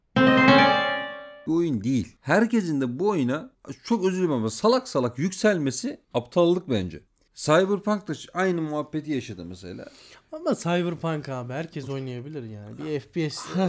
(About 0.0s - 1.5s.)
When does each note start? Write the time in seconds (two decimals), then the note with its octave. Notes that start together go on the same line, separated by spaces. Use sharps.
0.16 C4
0.27 D#5
0.37 C5
0.48 C#4
0.58 D5